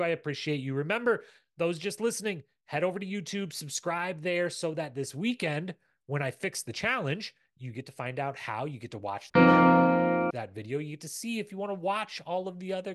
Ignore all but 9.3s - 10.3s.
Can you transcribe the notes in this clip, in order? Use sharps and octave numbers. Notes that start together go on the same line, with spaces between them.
F3 A#3 C4 D#4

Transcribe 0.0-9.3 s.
I appreciate you. Remember, those just listening, head over to YouTube, subscribe there so that this weekend, when I fix the challenge, you get to find out how you get to watch